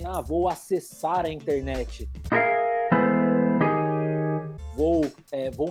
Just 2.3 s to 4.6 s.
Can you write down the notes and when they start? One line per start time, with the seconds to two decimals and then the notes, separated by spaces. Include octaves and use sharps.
2.32 D#4 E4 G#4 A#4 E5 F5
2.92 E3 G#3 A3 B3 E4 C5
3.60 D#3 D#4 G4 G#4 C#5 G#5